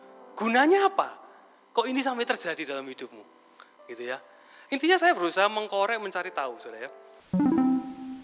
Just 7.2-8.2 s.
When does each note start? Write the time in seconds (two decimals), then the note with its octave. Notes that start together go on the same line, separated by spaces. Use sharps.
7.33 F#3
7.39 D4
7.46 C4
7.52 E4
7.58 C4